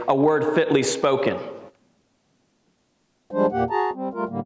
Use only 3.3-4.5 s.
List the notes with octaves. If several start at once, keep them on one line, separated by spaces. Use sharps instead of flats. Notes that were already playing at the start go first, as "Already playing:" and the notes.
F3 G3 G#3 D4 C5
E2 A#2 A#3 G4 F#5
F#4 G#4 A5 A#5
G3 C4
G3 A3 F4 A#4
A2 D3 G3 A#3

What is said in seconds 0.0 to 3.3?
a word fitly spoken.